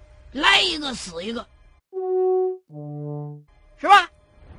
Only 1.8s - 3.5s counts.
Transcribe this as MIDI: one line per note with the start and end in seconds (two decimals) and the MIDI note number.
1.95 2.51 66
2.71 3.36 50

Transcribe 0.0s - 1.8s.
来一个死一个，